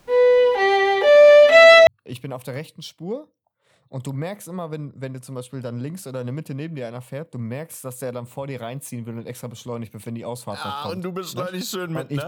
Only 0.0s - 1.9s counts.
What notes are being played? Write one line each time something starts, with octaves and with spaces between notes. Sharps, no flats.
B4
G4
D5
E5